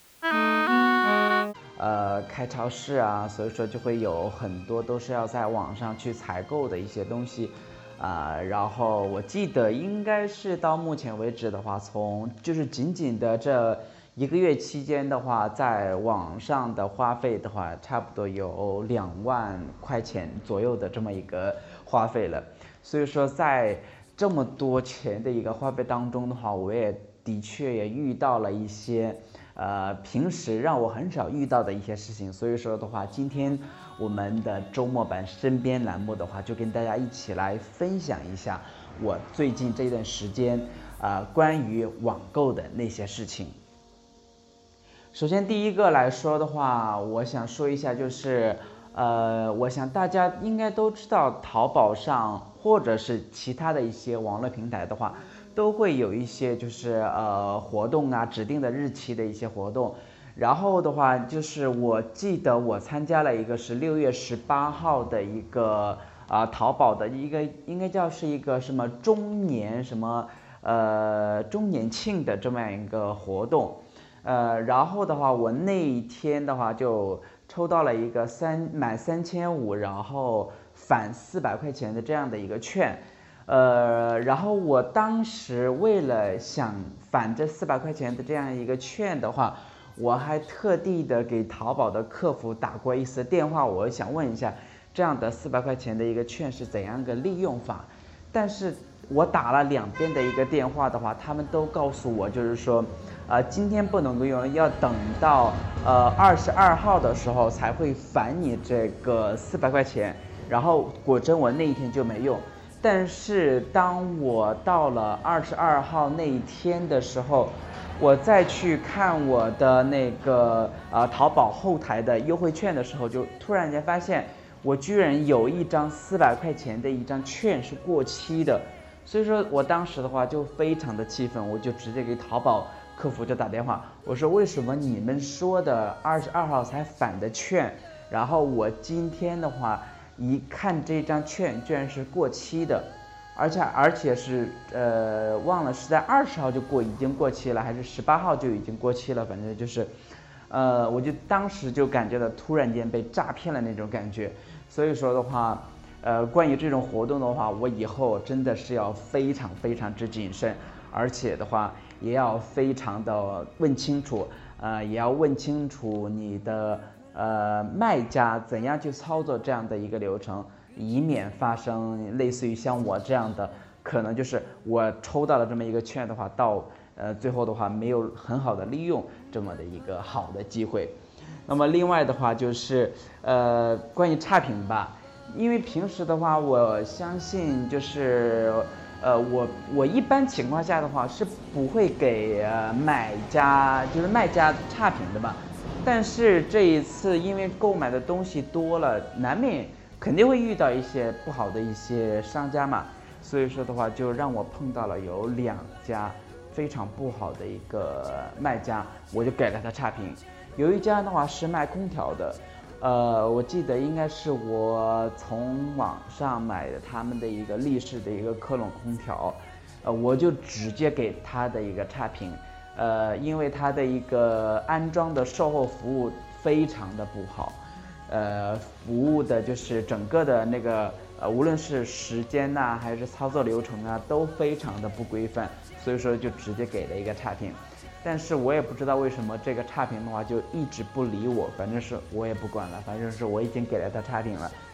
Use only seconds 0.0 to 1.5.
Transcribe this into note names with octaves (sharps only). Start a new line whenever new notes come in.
E4
A3 D#4
B3 F#4
G#3
F#4